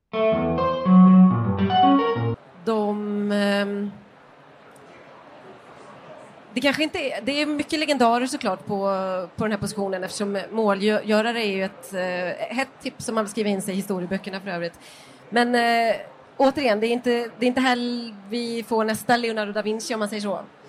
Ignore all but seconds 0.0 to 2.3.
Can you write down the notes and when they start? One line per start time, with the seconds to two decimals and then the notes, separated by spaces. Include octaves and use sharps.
0.13 A3
0.32 E2
0.58 C5
0.86 F#3
1.07 F#3
1.31 A#2
1.45 G2
1.59 G3
1.70 F#5
1.83 C#4
1.99 A#4
2.16 A#2